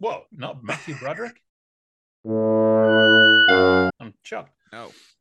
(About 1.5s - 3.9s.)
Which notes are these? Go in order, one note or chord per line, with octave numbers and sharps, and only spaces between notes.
A2
F#6
F#2 F5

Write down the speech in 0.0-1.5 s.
Whoa, not Matthew Broderick?